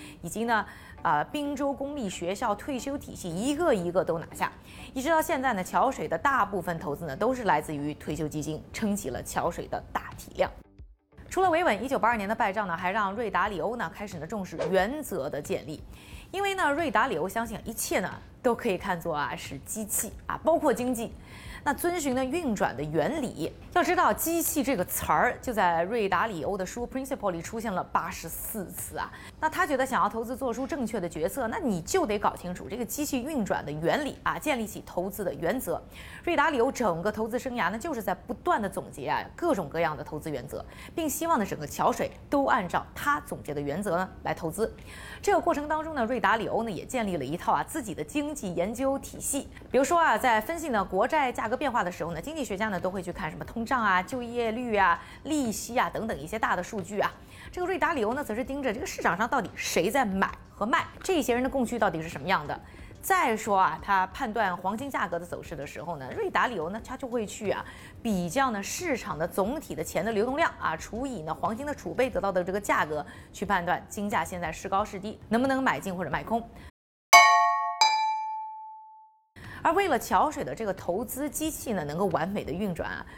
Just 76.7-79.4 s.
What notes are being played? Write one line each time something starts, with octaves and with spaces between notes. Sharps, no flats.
F5 A5 C#6 C#7
A5